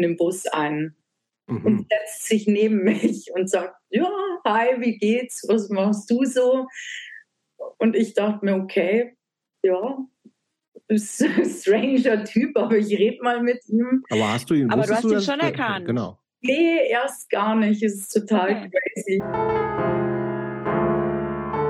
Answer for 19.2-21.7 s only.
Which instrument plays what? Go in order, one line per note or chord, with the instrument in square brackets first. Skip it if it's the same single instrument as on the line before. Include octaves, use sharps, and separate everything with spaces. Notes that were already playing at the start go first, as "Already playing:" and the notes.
Already playing: [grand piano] C2 C3 F3 G#3
A4
A4
G#4
C2 C3 F3 G#3
D2 D3 F3 G#3
D3 A4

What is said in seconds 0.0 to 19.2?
den Bus ein mhm. und setzt sich neben mich und sagt, ja, hi, wie geht's? Was machst du so? Und ich dachte mir, okay, ja, stranger Typ, aber ich rede mal mit ihm. Aber hast du ihn, aber du hast ihn schon erkannt. Genau. Nee, erst gar nicht. Es ist total okay. crazy.